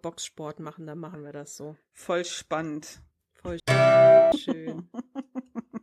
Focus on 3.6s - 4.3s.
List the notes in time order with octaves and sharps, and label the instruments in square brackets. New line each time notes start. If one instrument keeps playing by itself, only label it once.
[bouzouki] C3 E3 G3 E4